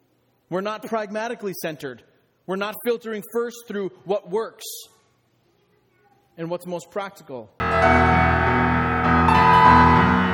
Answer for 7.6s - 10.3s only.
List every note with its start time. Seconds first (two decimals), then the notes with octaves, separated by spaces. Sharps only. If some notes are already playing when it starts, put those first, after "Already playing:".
Already playing: E1
7.71 E5
7.82 E2 B2 F#5
8.13 E1
8.43 E2 B2
8.73 E1
9.04 E2 B2
9.28 A5
9.34 E1 B5
9.53 B5
9.65 E2 B2 C6
9.96 F#2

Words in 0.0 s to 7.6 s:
We're not pragmatically centered. We're not filtering first through what works and what's most practical.